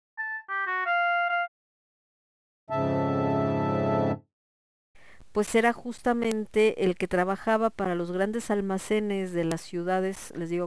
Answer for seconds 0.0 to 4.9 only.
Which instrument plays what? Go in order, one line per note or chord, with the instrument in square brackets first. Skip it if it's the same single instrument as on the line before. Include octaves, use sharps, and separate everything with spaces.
[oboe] A5
G4
F#4
F5
F5
[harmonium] F2 G#2 C#3 E5 A5